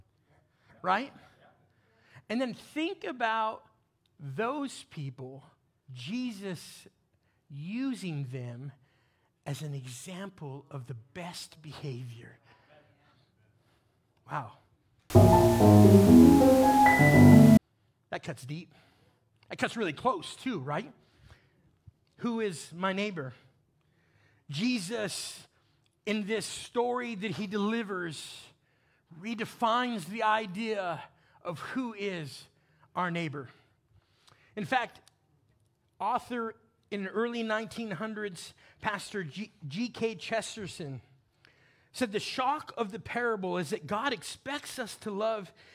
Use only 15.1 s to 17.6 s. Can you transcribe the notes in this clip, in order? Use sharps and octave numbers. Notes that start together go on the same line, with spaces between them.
A#1
A5
G#2
G3
E2
C#4
C4
G#5
B6
D3
G1
A3